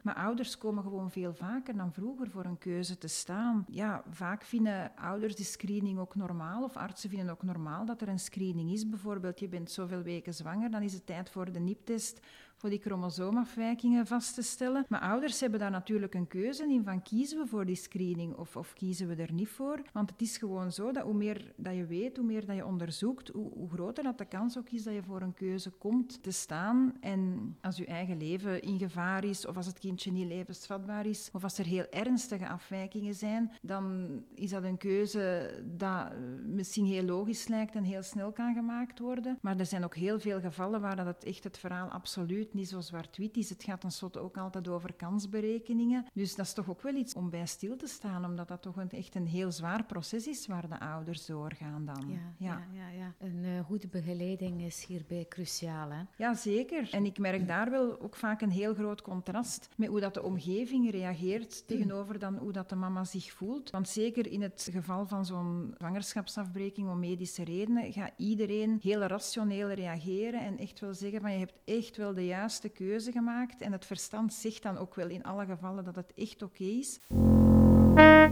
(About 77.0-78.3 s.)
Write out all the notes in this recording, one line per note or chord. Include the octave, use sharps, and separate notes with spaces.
F1
D#4